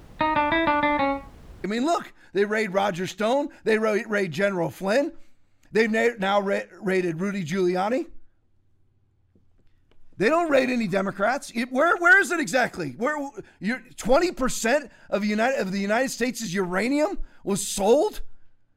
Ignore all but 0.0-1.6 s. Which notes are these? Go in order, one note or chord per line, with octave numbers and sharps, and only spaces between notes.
D#4
D4
E4
D4
D4
C#4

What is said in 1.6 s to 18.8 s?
I mean, look, they raid Roger Stone, they raid General Flynn, they've now raided Rudy Giuliani. They don't raid any Democrats. It, where where is it exactly? Where you're 20% of United of the United States' uranium was sold?